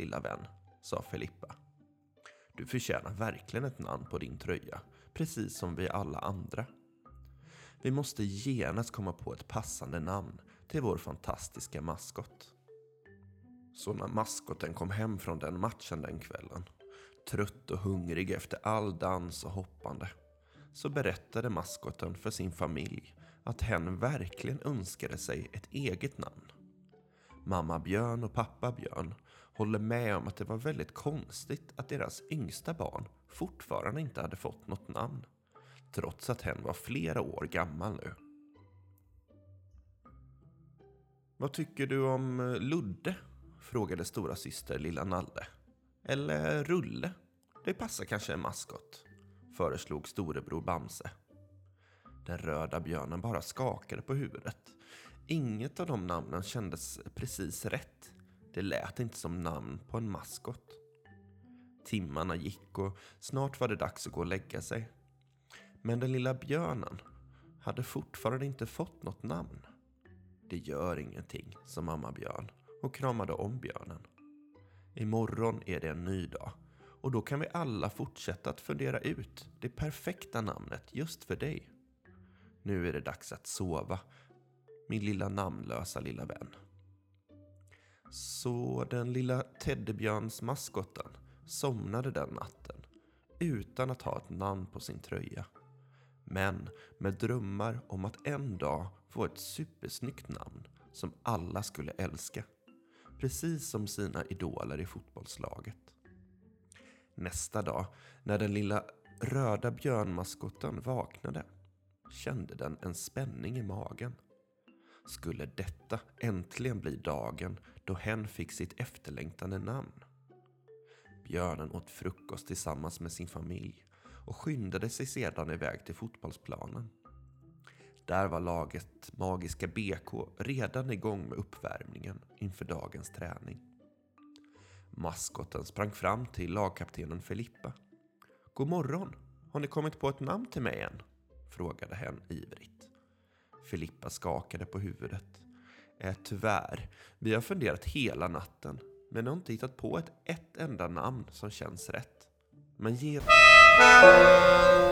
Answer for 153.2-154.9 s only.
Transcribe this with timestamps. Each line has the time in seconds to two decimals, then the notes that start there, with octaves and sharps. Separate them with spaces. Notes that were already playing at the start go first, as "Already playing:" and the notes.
153.29 D#5 E5
153.79 B3 A4
154.03 F3 C#5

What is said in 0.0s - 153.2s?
lilla vän, sa Filippa. Du förtjänar verkligen ett namn på din tröja, precis som vi alla andra. Vi måste genast komma på ett passande namn till vår fantastiska maskot. Så när maskoten kom hem från den matchen den kvällen, trött och hungrig efter all dans och hoppande, så berättade maskoten för sin familj att hen verkligen önskade sig ett eget namn. Mamma Björn och pappa Björn håller med om att det var väldigt konstigt att deras yngsta barn fortfarande inte hade fått något namn. Trots att hen var flera år gammal nu. Vad tycker du om eh, Ludde? Frågade stora syster lilla Nalle. Eller eh, Rulle? Det passar kanske en maskot? Föreslog storebror Bamse. Den röda björnen bara skakade på huvudet. Inget av de namnen kändes precis rätt. Det lät inte som namn på en maskot. Timmarna gick och snart var det dags att gå och lägga sig. Men den lilla björnen hade fortfarande inte fått något namn. Det gör ingenting, sa mamma björn och kramade om björnen. Imorgon är det en ny dag och då kan vi alla fortsätta att fundera ut det perfekta namnet just för dig. Nu är det dags att sova, min lilla namnlösa lilla vän. Så den lilla teddybjörnsmaskotten somnade den natten utan att ha ett namn på sin tröja. Men med drömmar om att en dag få ett supersnyggt namn som alla skulle älska. Precis som sina idoler i fotbollslaget. Nästa dag, när den lilla röda björnmaskotten vaknade, kände den en spänning i magen. Skulle detta äntligen bli dagen då hen fick sitt efterlängtade namn? Björnen åt frukost tillsammans med sin familj och skyndade sig sedan iväg till fotbollsplanen. Där var laget Magiska BK redan igång med uppvärmningen inför dagens träning. Maskoten sprang fram till lagkaptenen Filippa. God morgon! Har ni kommit på ett namn till mig än? frågade hen ivrigt. Filippa skakade på huvudet. Eh, tyvärr, vi har funderat hela natten men har inte hittat på ett, ett enda namn som känns rätt. Men ge